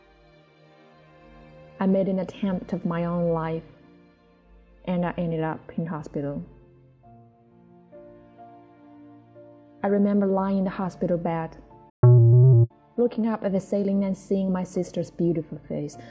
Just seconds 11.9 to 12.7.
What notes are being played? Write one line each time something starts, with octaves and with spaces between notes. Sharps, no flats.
B2
A#2
B2
C3
A#2